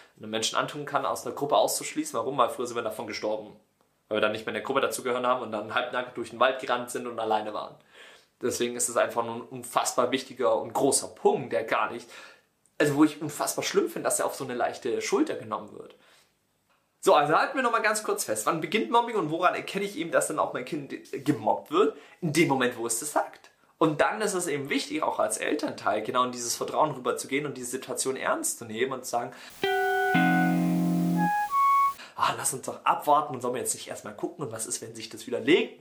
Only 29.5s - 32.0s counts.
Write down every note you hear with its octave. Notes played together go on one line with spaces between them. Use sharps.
G4 F#5
F3 C4 D#4
G#5
C#6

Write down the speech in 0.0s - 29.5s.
einem Menschen antun kann, aus einer Gruppe auszuschließen. Warum? Weil früher sind wir davon gestorben. Weil wir dann nicht mehr in der Gruppe dazugehören haben und dann halbnackt durch den Wald gerannt sind und alleine waren. Deswegen ist es einfach ein unfassbar wichtiger und großer Punkt, der gar nicht, also wo ich unfassbar schlimm finde, dass er auf so eine leichte Schulter genommen wird. So, also halten wir nochmal ganz kurz fest. Wann beginnt Mobbing und woran erkenne ich eben, dass dann auch mein Kind gemobbt wird? In dem Moment, wo es das sagt. Und dann ist es eben wichtig, auch als Elternteil, genau in dieses Vertrauen rüberzugehen und diese Situation ernst zu nehmen und zu sagen,